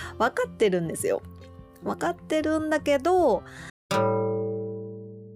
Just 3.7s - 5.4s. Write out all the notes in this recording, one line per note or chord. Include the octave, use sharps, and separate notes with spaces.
A2 G3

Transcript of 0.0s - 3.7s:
分かってるんですよ。分かってるんだけど、